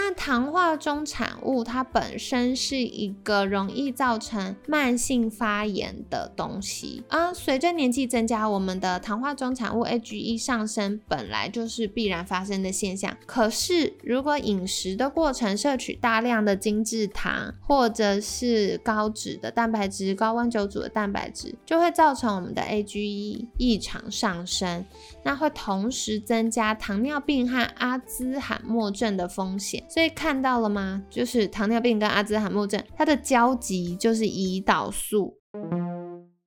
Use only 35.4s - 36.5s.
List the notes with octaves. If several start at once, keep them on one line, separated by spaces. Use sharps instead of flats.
G#3
E3
F3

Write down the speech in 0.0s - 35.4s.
糖化中产物它本身是一个容易造成慢性发炎的东西啊。随着年纪增加，我们的糖化中产物 AGE 上升本来就是必然发生的现象。可是，如果饮食的过程摄取大量的精制糖，或者是高脂的蛋白质、高温久煮的蛋白质，就会造成我们的 AGE 异常上升，那会同时增加糖尿病和阿兹海默症的风险。所以看到了吗？就是糖尿病跟阿兹海默症，它的交集就是胰岛素。